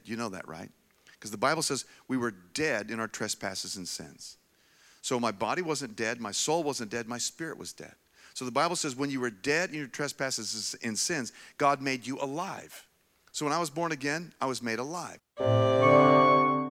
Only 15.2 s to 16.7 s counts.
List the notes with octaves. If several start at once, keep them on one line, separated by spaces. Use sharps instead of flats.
A2 C3 D5
D3 C4 C#6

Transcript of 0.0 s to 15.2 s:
You know that, right? Because the Bible says we were dead in our trespasses and sins. So my body wasn't dead, my soul wasn't dead, my spirit was dead. So the Bible says when you were dead in your trespasses and sins, God made you alive. So when I was born again, I was made alive.